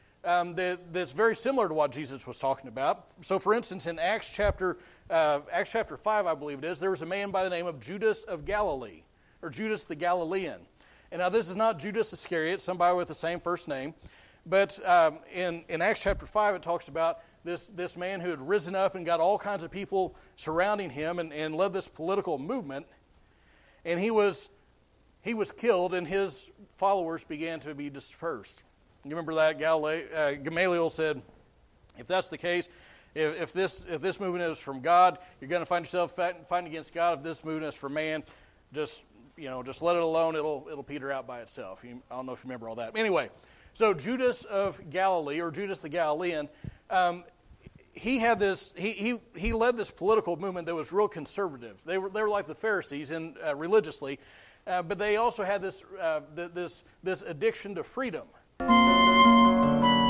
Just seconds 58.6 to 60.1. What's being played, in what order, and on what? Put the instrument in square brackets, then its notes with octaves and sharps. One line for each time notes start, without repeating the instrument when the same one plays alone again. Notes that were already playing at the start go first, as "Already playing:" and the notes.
Already playing: [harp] F2
[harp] A#3 [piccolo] C6
[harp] F#2
F#2
A#3
F#3
D3
[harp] F#3 [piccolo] B5